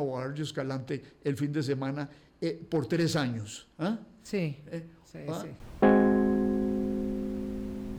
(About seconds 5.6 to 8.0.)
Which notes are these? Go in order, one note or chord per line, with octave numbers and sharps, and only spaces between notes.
G#3 C4 F#4 C5 G#6